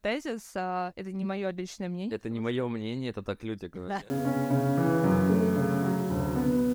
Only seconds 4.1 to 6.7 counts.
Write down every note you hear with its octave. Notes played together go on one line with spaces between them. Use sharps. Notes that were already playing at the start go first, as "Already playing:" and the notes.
Already playing: C#3 B3
C#4
C#3
E3
F#2
A3
C#3
F#3
D2
B3